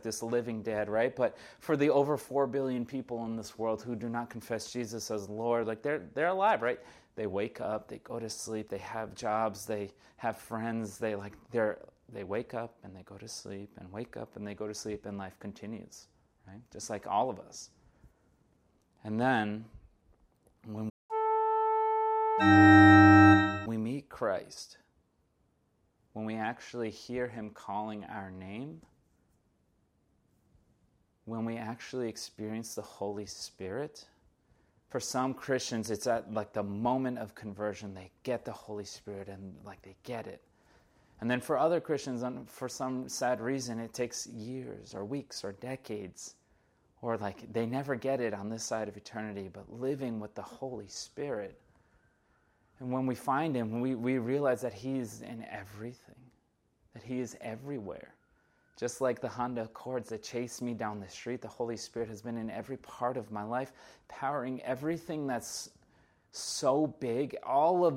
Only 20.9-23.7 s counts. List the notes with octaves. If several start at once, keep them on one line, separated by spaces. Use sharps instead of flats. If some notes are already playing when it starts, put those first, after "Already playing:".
A4
G2 D#4 G5 E6 A#6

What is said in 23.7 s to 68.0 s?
we meet Christ, when we actually hear Him calling our name, when we actually experience the Holy Spirit, for some Christians, it's at like the moment of conversion, they get the Holy Spirit and like they get it. And then for other Christians, for some sad reason, it takes years or weeks or decades, or like they never get it on this side of eternity. But living with the Holy Spirit and when we find Him, we, we realize that He is in everything, that He is everywhere. Just like the Honda Accords that chase me down the street, the Holy Spirit has been in every part of my life, powering everything that's so big, all of